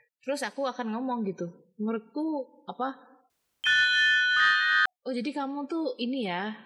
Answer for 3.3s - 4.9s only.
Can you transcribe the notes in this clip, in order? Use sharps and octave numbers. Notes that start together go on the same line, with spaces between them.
F#6 A6 D#7 G7
D#6 G6 A#6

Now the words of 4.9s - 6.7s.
Oh jadi kamu tuh ini ya